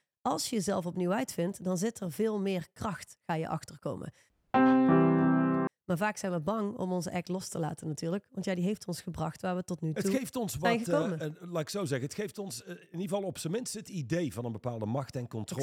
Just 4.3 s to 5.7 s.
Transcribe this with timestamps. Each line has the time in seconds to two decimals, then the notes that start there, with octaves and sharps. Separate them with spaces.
4.54 C3 C4
4.88 E3 G3
5.22 C3